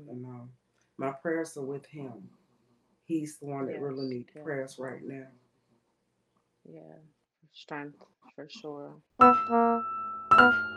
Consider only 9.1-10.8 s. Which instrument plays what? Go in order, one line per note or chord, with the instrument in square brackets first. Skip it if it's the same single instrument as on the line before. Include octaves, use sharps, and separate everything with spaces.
[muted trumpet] B3 [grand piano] E6
[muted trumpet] A#3
[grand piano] E6
[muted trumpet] B3 [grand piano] F6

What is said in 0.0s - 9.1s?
Mhm. And um, my prayers are with him. He's the one that Yes, really needs yes. prayers right now. Yeah. Strength for sure.